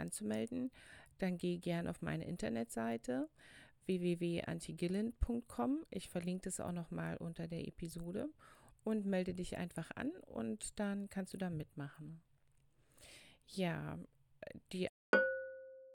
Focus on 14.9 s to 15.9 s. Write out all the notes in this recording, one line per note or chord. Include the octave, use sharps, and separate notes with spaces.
C5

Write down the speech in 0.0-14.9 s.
anzumelden, dann geh gern auf meine Internetseite www.antigillen.com. Ich verlinke das auch nochmal unter der Episode und melde dich einfach an und dann kannst du da mitmachen. Ja, die